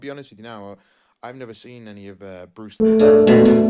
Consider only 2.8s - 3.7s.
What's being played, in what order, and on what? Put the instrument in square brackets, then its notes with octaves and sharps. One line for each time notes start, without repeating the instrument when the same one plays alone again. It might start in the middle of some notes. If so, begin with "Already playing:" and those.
Already playing: [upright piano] A3
[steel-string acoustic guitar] C#3 [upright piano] D4 A4 D5
[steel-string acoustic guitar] B2 [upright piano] A3
[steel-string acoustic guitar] B2